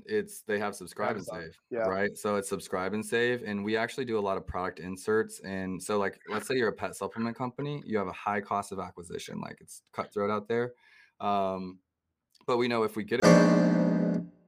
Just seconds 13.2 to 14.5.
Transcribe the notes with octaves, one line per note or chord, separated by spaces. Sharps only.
A#1 G#2 B2 C5 D5 C#6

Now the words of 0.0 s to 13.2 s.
it's they have subscribe Amazon. and save, yeah. right? So it's subscribe and save, and we actually do a lot of product inserts. And so, like, let's say you're a pet supplement company, you have a high cost of acquisition, like it's cutthroat out there. Um, but we know if we get